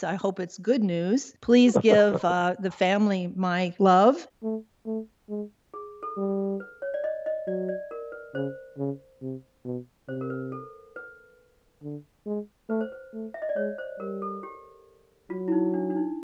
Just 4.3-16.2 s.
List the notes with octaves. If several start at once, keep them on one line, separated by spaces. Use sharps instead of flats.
A3
A3
G#3
G#4
A4
G3
B4
C#5
D5
D#5
D#5
F#3 D5
D5
A#4
B4
C#3 C5
C#3
C3
B2
C3 C5
A#4
B4
A4
B4
D3
G#3
A3 B4
C5
B4
A3
E5
D#5
D5
G#3 C#5
C5
G3 A#4
A4
G4
F#3 F4
E4
D#4
D4
D4
D#4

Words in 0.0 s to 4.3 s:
I hope it's good news. Please give uh, the family my love,